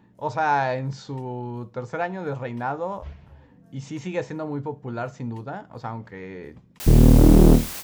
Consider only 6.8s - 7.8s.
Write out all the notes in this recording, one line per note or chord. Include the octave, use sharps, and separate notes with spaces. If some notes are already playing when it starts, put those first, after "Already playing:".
D#1